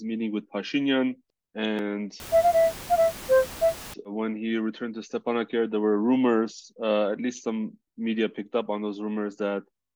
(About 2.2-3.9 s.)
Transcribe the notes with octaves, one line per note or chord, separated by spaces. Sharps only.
E5
F5
E5
F5
E5
C5
E5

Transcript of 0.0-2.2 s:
meeting with Pashinyan, and